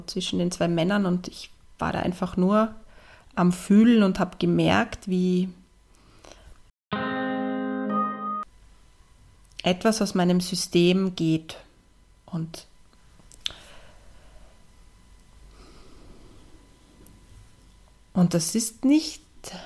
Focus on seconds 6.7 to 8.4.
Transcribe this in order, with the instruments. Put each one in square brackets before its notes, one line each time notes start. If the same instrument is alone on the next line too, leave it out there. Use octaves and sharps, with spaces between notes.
[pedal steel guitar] G#3 C4
[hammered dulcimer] C5 D#5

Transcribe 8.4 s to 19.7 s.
etwas aus meinem System geht. Und und das ist nicht